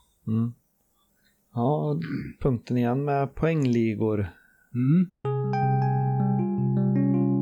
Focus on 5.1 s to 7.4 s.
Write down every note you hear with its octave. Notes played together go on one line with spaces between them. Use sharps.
C3 G#4
G3
G5
C3
C3 G#5
C3
G3
F4
C3
G3
C#4
F4